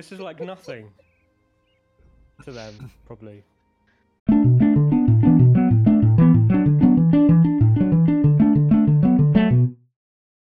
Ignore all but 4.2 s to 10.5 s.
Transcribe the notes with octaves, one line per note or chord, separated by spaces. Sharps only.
A3 D4
B2
A3 D4
D3
B3 D4
A2
E3 B3 D4
B2
F#3 B3
A2
A3 D4
A2
E3 B3
A2
F#3 D4
D3
F#3 B3 D4
E3
D4
E3
D4
A2
F#3 D4
E3
D4
D3
A3 D4
D3
A3 D4
D3
F#3 B3
D3
F#3 A3
B2